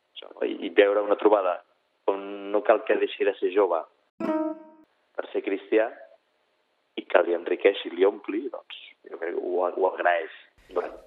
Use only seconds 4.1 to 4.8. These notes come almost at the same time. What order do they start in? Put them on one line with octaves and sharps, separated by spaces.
E4 C#4 D#4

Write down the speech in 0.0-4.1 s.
I, i veure una trobada on no cal que deixi de ser jove